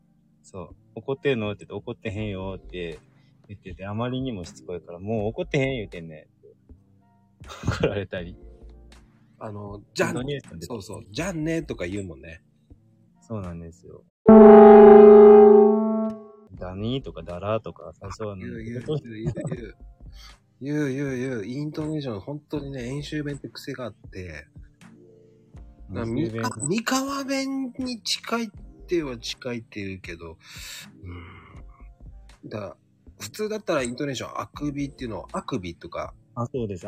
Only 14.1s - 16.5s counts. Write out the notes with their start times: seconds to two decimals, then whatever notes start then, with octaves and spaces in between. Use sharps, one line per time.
14.28 A3 G4 G#4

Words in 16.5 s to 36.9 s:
ダニーとかダラーとか最初は言う言う言う言う言う。言う言う言う。イントネーション、本当にね、演習弁って癖があって、な三20弁河三河弁に近いっ ては近いって言うけど、うん。だ普通だったらイントネーション、あくびっていうのを、あくびとか、あ、そうです。